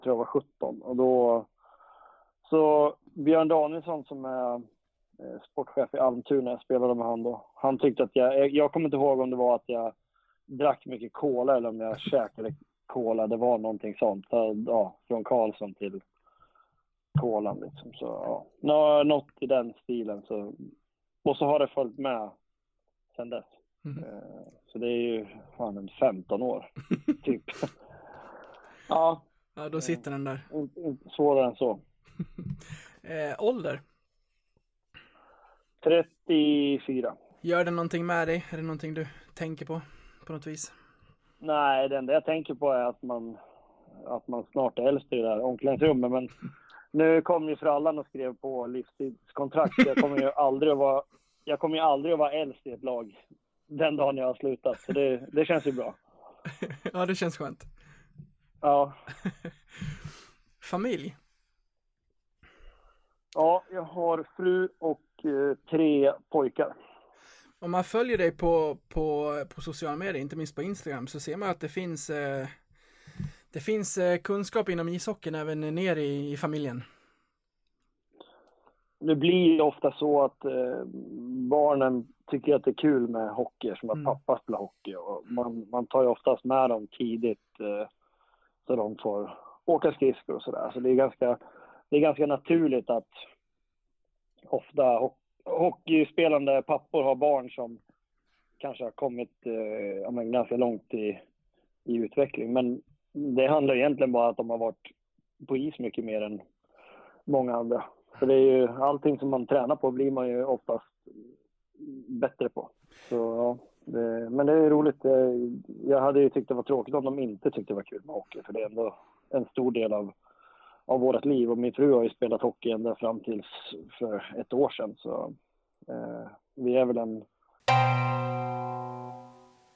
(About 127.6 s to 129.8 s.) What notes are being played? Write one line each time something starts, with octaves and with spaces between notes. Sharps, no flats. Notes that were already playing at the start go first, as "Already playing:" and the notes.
B2 C5 G5 A#5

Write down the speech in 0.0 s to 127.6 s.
tror jag var 17. Och då så Björn Danielsson som är eh, sportchef i Almtuna, jag spelade med han då. Han tyckte att jag, jag kommer inte ihåg om det var att jag drack mycket cola eller om jag käkade cola. Det var någonting sånt. Ja, från Karlsson till kolan liksom. Så ja, något i den stilen. Så, och så har det följt med sen dess. Mm. Så det är ju fan en 15 år, typ. ja. Ja, då sitter den där. Inte svårare än så. eh, ålder? 34. Gör det någonting med dig? Är det någonting du tänker på, på något vis? Nej, det enda jag tänker på är att man, att man snart är äldst i det där omklädningsrummet. Men nu kom ju Frallan och skrev på livstidskontrakt. Jag kommer ju aldrig att vara, jag kommer ju aldrig att vara äldst i ett lag den dagen jag har slutat. Så det, det känns ju bra. ja, det känns skönt. Ja. Familj? Ja, jag har fru och eh, tre pojkar. Om man följer dig på, på, på sociala medier, inte minst på Instagram, så ser man att det finns, eh, det finns eh, kunskap inom ishockeyn även ner i, i familjen. Det blir ofta så att eh, barnen tycker att det är kul med hockey, som att mm. pappa spelar hockey. Och man, man tar ju oftast med dem tidigt eh, så de får åka skridskor och sådär. Så det är ganska, det är ganska naturligt att ofta ho hockeyspelande pappor har barn som kanske har kommit eh, men, ganska långt i, i utveckling. Men det handlar egentligen bara om att de har varit på is mycket mer än många andra. För det är ju allting som man tränar på blir man ju oftast bättre på. Så, ja, det, men det är roligt. Jag hade ju tyckt det var tråkigt om de inte tyckte det var kul med hockey, för det är ändå en stor del av, av vårt liv. Och min fru har ju spelat hockey ända fram tills för ett år sedan. Så eh, vi är väl en